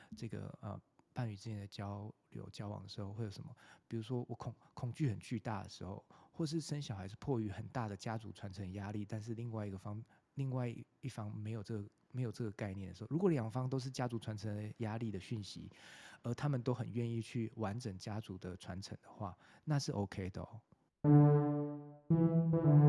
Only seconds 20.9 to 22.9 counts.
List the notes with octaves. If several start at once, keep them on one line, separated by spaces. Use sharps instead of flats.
D3
E3
E3
D3